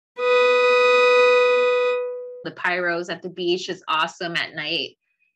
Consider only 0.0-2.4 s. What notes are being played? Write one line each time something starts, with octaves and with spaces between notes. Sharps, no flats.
B4 D#6